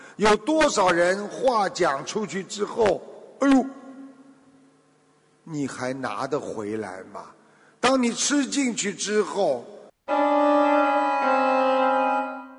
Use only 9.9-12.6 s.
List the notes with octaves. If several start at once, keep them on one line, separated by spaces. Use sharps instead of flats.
C#4 D4 D#5 B5
C4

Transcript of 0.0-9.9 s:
有多少人话讲出去之后，哎呦，你还拿得回来吗？当你吃进去之后，